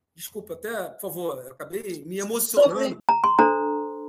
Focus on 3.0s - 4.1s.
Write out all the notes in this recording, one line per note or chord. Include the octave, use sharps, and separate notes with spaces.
A#5
C6
D4 A4 C5 A#5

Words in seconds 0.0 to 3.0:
Desculpa, até, por favor, eu acabei me emocionando.